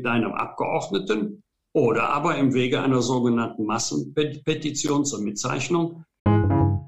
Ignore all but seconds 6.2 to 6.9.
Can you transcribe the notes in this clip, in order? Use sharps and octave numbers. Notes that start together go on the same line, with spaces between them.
G#2 E3 G#3
G2
C#3 E3
G2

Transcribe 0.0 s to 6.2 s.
deinem Abgeordneten oder aber im Wege einer sogenannten Massenpetition zur Mitzeichnung,